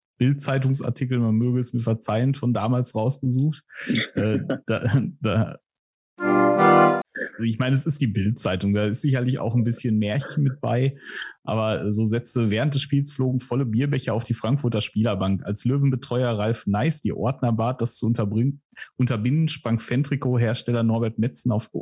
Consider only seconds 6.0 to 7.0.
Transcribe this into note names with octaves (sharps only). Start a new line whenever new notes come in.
B2 G3 D4 F4
D#3 G3 B3 F4